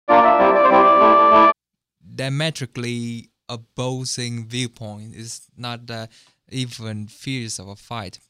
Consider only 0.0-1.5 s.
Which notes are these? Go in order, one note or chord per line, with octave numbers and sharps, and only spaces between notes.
A#3 D4 F4 D5
E5
G3 C4 E4 D5
D5
C5
G3 C4 E4 D5
A3 E4
A3 E4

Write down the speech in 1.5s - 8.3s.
diametrically opposing viewpoint. It's not even fierce of a fight.